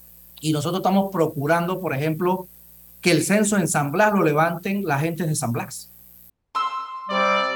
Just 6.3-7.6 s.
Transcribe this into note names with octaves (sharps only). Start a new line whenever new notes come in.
C6 E6
C3 G3 C4 D5